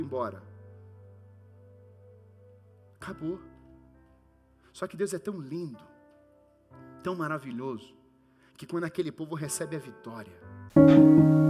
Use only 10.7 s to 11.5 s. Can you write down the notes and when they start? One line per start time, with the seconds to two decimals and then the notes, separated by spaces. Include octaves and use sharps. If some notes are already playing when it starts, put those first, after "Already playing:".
10.76 D#3 C#4
10.97 D#3
11.18 D#3